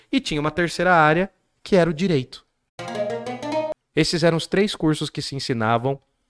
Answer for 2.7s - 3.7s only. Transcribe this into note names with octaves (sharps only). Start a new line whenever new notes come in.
F3
A#3
G#3
A#3
B3
D4
D#4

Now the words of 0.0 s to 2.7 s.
E tinha uma terceira área, que era o direito.